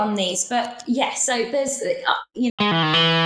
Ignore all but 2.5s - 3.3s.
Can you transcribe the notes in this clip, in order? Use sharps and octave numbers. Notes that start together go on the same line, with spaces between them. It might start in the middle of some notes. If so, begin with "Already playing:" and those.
G#3
E3
D#3
E3